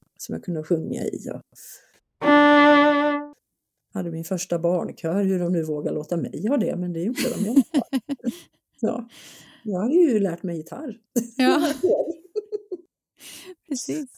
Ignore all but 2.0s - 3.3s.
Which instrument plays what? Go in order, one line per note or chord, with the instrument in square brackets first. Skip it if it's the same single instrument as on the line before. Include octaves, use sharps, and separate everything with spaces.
[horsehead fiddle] D4